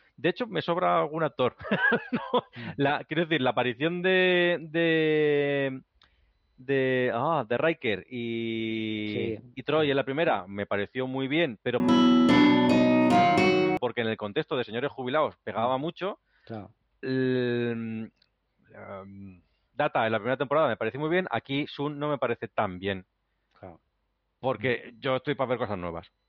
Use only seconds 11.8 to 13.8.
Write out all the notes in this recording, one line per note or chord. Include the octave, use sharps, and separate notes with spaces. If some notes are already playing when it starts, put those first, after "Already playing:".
Already playing: E2 B2 F#3
E4
E2 B2 F#3 D4
D#4
F#2 D#3 F#3 F4
F#4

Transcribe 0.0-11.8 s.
de hecho, me sobra algún actor. la, quiero decir, la aparición de, de de, ah, de Riker y, y, Troy en la primera me pareció muy bien, pero